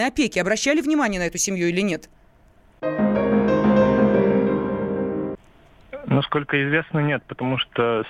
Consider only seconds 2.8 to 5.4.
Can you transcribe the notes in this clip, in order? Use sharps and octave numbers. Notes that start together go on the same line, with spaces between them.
D#3 C5 D#5
C#2
C3 A#4 C#5
C#2
D#3 C5
C#2
C5
C3 A#4
C#2
G3 A#4 C#5
C4
D#3 C5
G2
G3 A#4
C4
D#3